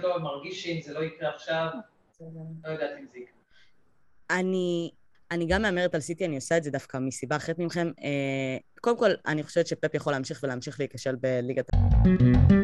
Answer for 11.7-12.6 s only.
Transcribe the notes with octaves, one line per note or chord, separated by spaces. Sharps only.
F#1
A1
F#3
B2
F1
G3